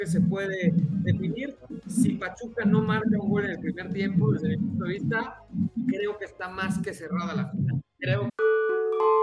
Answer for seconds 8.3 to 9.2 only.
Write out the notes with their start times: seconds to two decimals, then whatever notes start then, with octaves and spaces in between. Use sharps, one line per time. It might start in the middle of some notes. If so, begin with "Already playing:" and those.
8.39 A4 D6 F#6
8.54 A4
8.69 F#4
8.85 A4
8.92 D6
9.00 A4 A5 C6